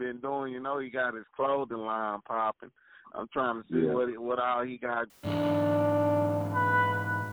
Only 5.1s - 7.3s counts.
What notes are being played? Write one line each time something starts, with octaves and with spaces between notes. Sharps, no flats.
G#2 E3 G#3 D4
B4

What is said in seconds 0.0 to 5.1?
been doing. You know, he got his clothing line popping. I'm trying to see Yeah. what what all he got